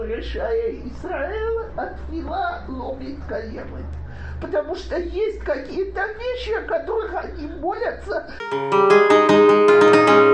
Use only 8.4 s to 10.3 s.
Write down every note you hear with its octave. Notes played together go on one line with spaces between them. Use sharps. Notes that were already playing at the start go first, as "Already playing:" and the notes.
Already playing: A#4
C#3
G3
G#3 G#4
G#3 D#4
G#3 D#4
G#3
A#2 F4
D#4
A#2
D#4
G#3 C#4